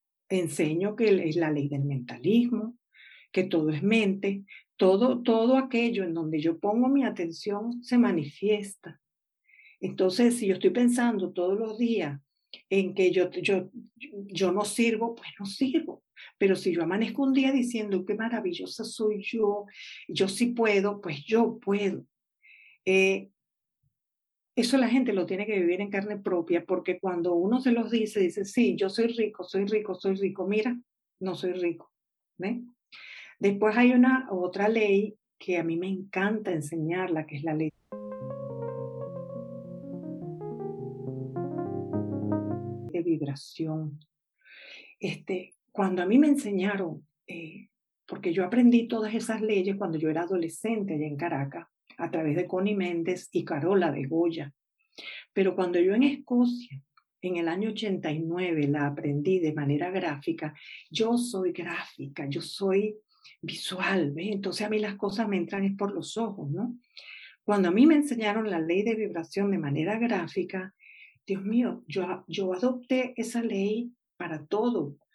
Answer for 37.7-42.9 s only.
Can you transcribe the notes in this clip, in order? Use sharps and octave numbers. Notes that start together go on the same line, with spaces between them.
G#3 C5
C5
C3
C#5
C3 A#4
A#4
C5
C3
C#5
F3
C5
C#5
A#3
F3
C#4
F3
D#4
D#3 F4
G#4
A#3
G4
C3
C3
F3 F4
C#4
D#4
F4
G#2 G4
G#2 D#4
C#4
G#2
D#4
C3 F4